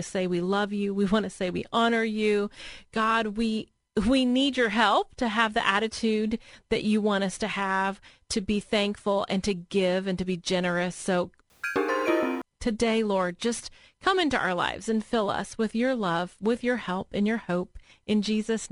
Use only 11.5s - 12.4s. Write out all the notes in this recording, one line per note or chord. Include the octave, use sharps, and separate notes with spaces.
F6 G6 G#6 D7 D#7
D4 D#4 G4 G#4 A#4
A#4 C5 C6 A6
E4 F4 D#5 D7 D#7
C4